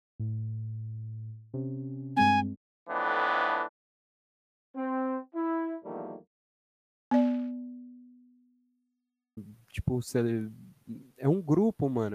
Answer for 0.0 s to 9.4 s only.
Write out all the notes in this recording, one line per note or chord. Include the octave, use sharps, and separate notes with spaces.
A2
C3 C#4
G2 G#3 C4 G#5
F2 A2 E3 B3 D4
C4
E4
E2 D#3 F3 G3 A3 A#3
B3 D5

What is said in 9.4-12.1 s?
tipo, é um grupo, mano.